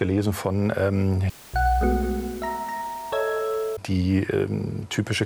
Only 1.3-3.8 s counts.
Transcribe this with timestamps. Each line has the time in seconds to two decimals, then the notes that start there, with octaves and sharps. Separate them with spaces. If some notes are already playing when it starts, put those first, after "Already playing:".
1.54 B1 F#5
1.81 G#3 A3 B3 F#4
2.42 E5 A#5
2.69 A#5
3.12 A4 C#5 D#5 E5 E6 G#6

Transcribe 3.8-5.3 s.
die ähm, typische